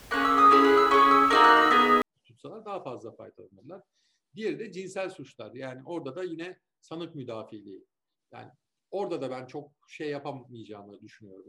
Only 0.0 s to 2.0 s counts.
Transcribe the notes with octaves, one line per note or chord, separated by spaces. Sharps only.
A#3 C#4 G#4 F#6
E6
D#6
C#4 E4 G#4 E6
F#6
E6
C#4 G#4 C#6
E6
A#3 D#4 F#4 E6
F#6
E6
B3 D#4 G#4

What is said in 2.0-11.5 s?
tutsalar daha fazla faydalanırlar. Diğeri de cinsel suçlar. Yani orada da yine sanık müdafiliği. Yani orada da ben çok şey yapamayacağımı düşünüyorum.